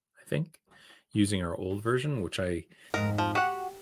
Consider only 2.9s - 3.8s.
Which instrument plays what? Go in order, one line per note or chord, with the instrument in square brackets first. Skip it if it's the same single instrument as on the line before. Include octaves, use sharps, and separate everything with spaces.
[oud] F2 G#2 D#4 [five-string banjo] A#4
[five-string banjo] F3
[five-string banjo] F#4 F#5 [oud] G4